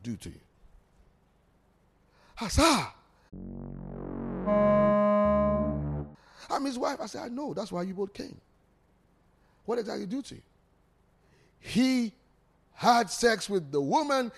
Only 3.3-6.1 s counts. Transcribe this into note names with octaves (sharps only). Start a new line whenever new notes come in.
F#1
G#3
D2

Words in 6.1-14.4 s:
I'm his wife. I said, I know. That's why you both came. What exactly did he do to you? He had sex with the woman